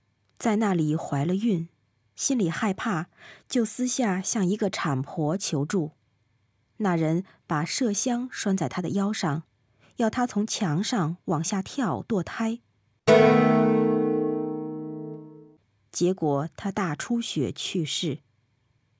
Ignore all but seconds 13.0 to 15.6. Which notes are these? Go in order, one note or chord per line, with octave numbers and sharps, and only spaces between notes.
D#3 A3 B3